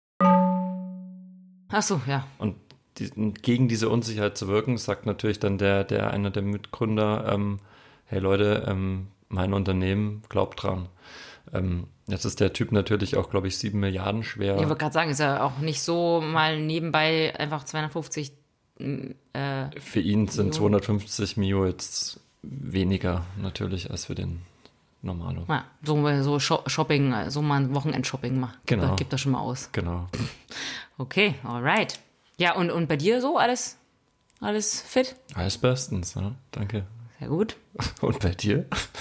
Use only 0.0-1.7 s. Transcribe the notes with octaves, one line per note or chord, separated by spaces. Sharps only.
F#3 A5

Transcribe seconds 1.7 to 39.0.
Ach so, ja. Und die, gegen diese Unsicherheit zu wirken, sagt natürlich dann der, der einer der Mitgründer, ähm, hey Leute, ähm, mein Unternehmen, glaubt dran. Ähm, jetzt ist der Typ natürlich auch, glaube ich, sieben Milliarden schwer. Ich wollte gerade sagen, ist ja auch nicht so mal nebenbei einfach 250 Für ihn sind Mio. 250 Mio jetzt weniger natürlich als für den Normalo. Ja, so, so Sho- Shopping, so mal ein Wochenend-Shopping mal. Genau. Gibt, gibt das schon mal aus. Genau. Okay, alright. Ja, und, und bei dir so alles, alles fit? Alles bestens, ja? danke. Sehr gut. Und bei dir?